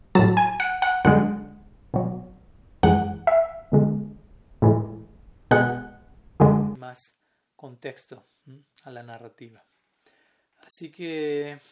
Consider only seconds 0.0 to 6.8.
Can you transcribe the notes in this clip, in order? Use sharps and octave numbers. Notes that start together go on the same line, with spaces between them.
A2 F#3 A5
G#5
F#5
F#5
F#2 D3 G#3 F#5
B2 F#3
F#2 E3 G#3 F#5
E5
E2 D3 G#3
A2 E3 G#3
B2 G#3 F#5
F#2 D3 G#3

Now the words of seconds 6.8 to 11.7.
más contexto a la narrativa. Así que,